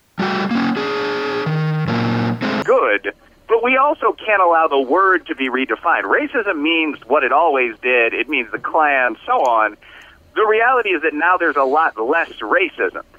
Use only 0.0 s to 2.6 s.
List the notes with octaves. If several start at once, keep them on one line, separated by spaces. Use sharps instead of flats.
G3 A3 F#4 G5
A#3 C#4
D4 G#4
D#3
A#2 F#3 A#3
G#3 A3 C4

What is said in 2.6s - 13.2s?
good, but we also can't allow the word to be redefined. Racism means what it always did. It means the Klan, so on. The reality is that now there's a lot less racism.